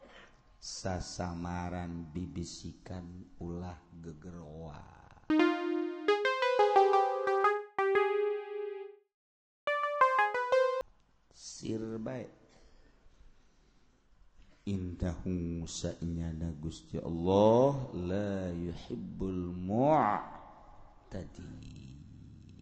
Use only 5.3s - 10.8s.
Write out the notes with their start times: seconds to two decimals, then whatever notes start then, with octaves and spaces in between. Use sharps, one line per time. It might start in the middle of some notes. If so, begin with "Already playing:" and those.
Already playing: D#4
5.39 F4
6.08 G#4
6.25 C5
6.42 B4
6.59 G#4
6.76 G4
6.93 G4
7.27 G4
7.44 G#4
7.78 G4
7.95 G#4
9.67 D5
9.83 D5
10.01 C5
10.19 G#4
10.34 B4
10.52 C5